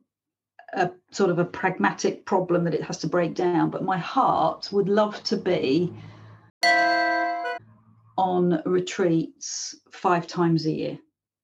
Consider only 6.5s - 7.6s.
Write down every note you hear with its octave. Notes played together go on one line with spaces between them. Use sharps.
E4 C5 F5 B6
B4 F#6